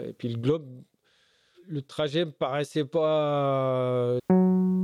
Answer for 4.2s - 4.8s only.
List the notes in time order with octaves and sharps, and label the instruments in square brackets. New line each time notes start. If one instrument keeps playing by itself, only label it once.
[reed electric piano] F#3